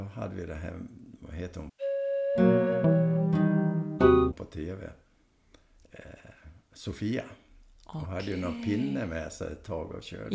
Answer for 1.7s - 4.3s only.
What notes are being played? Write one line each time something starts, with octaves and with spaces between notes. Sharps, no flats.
C#5
B2 F#3 A#3
E3 G3
D#3 D#4
D#2 C3 F#4 G4 B4 D#6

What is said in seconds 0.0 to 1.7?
hade vi det här, vad heter hon